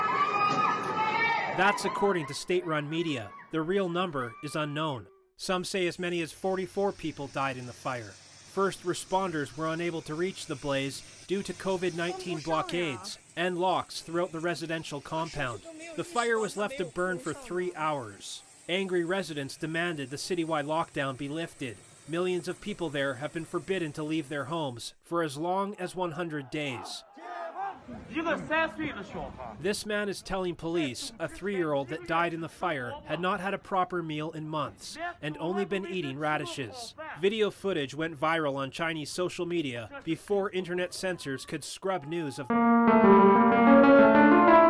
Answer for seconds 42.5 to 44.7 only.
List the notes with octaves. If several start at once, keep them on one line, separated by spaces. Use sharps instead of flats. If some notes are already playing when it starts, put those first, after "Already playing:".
Already playing: A#3
A3
G3
G3
A#3
A#3
C#4
C#4
A3
D4
F4
E4